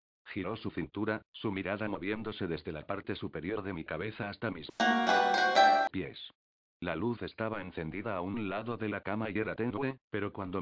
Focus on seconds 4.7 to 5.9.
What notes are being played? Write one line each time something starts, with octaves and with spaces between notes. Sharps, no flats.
A#3 F#4
G3 F#4 G#4 B4
F#4 C5
D4 E5 G5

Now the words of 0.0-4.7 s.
Giró su cintura, su mirada moviéndose desde la parte superior de mi cabeza hasta mis